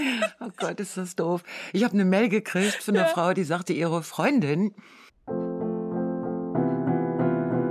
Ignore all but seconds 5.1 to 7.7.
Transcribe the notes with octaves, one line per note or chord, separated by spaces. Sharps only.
F3 A3 C4
F3 A3 C4
F3 A3 C4
F3 A3 C4
C3 E3 B3 F4
C3 E3 B3 F4
C3 E3 B3 F4
C3 E3 B3 F4